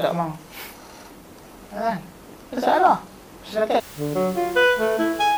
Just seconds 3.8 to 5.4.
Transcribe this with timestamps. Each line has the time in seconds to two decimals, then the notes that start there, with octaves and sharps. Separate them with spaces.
3.97 D3
4.15 F#3
4.36 F4
4.56 B4
4.79 A3
4.99 E4
5.19 G#5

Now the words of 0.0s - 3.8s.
tak mau. Kan? Masalah. Masyarakat